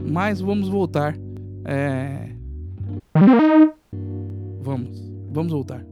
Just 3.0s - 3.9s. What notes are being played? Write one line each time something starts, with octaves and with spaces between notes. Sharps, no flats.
D#3
G3
C4
A#3
D#4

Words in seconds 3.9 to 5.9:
Vamos. Vamos voltar.